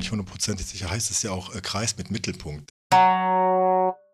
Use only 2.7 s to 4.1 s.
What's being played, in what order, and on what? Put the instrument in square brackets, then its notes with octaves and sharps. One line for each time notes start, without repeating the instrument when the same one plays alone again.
[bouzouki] F#3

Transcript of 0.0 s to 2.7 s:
nicht hundertprozentig sicher, heißt es ja auch äh, Kreis mit Mittelpunkt.